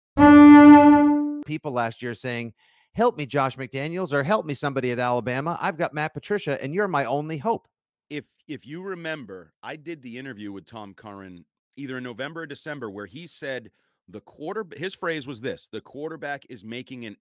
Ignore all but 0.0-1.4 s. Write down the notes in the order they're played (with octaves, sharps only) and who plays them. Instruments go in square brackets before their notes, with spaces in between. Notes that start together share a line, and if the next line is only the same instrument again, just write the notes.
[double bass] D4